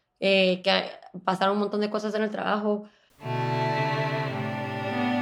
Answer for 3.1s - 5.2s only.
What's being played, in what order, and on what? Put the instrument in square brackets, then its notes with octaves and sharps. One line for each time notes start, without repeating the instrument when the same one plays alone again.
[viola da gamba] B2 [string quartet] D3 A3 E4
[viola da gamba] C3
[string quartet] A2 G3 D4
[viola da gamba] B3